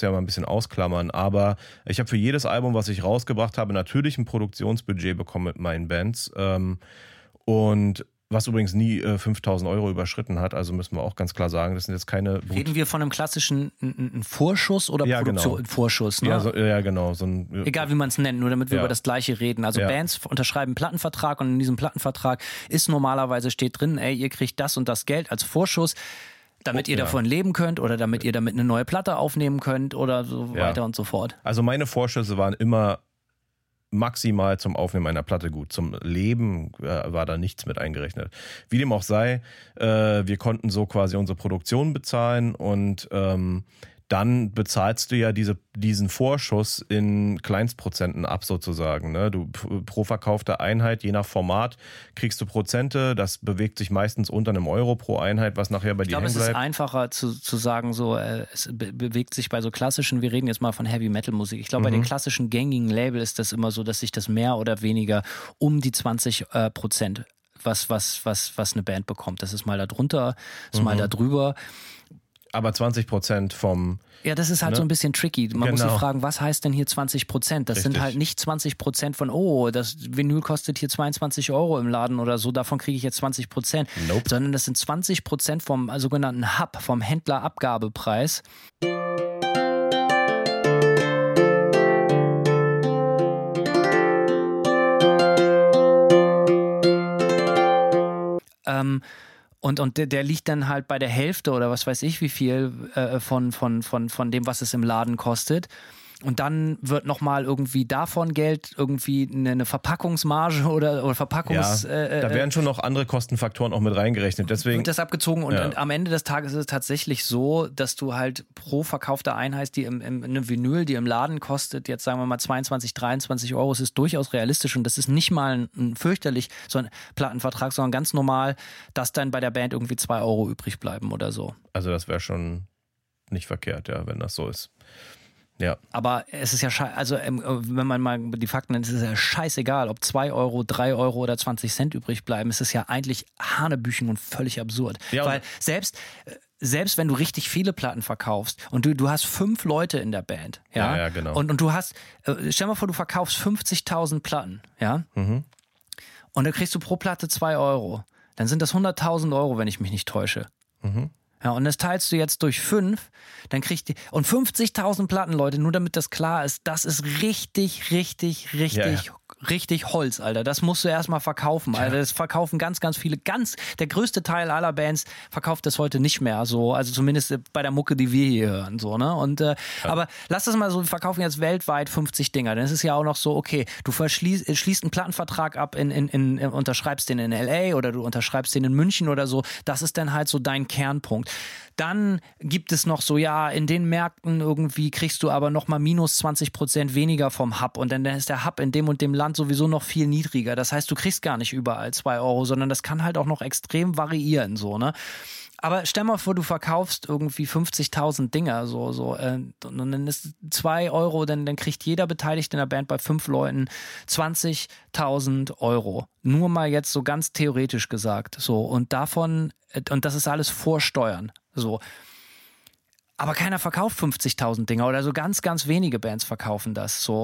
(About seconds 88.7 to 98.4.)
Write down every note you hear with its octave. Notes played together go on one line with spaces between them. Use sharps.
F3 D5
F3
G5
C4 F5
C4 G5
D5
A3
F5
D3 A4
A4
D3 A4 C5
F3 A4
A3 G4
D3
D3 A4
C4
F3
F3
D4
F4
G4
F3 A4
C4
C4 D5
F3 G5
F5
F3 C5
C4
F3 D5
F3
F3 F5
C4 A4
C5
D5
F5
F3 G5
F3